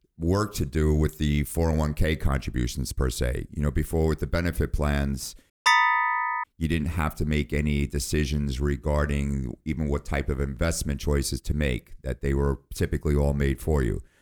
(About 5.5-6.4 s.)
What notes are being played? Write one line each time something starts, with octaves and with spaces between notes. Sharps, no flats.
A#5 B5 D#6 A6 B6 C#7